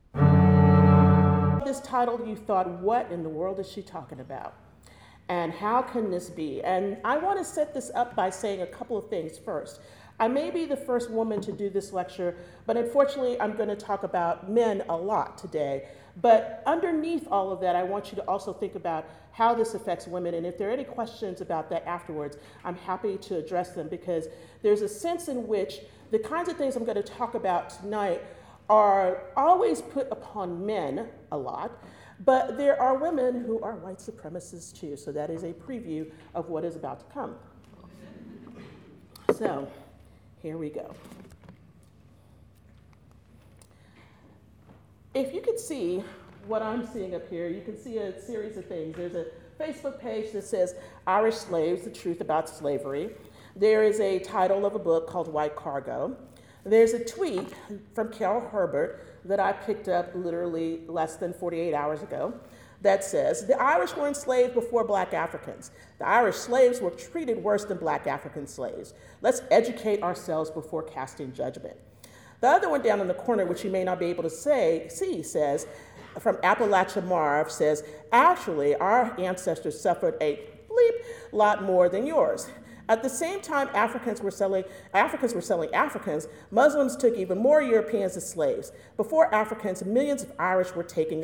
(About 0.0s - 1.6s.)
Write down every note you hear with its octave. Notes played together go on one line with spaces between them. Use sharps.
F#2 D3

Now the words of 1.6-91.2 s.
this title, you thought, what in the world is she talking about? And how can this be? And I want to set this up by saying a couple of things first. I may be the first woman to do this lecture, but unfortunately, I'm going to talk about men a lot today. But underneath all of that, I want you to also think about how this affects women. And if there are any questions about that afterwards, I'm happy to address them because there's a sense in which the kinds of things I'm going to talk about tonight are always put upon men a lot. But there are women who are white supremacists too, so that is a preview of what is about to come. So, here we go. If you could see what I'm seeing up here, you can see a series of things. There's a Facebook page that says Irish Slaves, the Truth About Slavery. There is a title of a book called White Cargo. There's a tweet from Carol Herbert that I picked up literally less than 48 hours ago that says the Irish were enslaved before black Africans. The Irish slaves were treated worse than black African slaves. Let's educate ourselves before casting judgment. The other one down in the corner, which you may not be able to say, see, says, from Appalachia Marv, says, actually, our ancestors suffered a bleep lot more than yours. At the same time Africans were selling Africans were selling Africans, Muslims took even more Europeans as slaves. Before Africans, millions of Irish were taken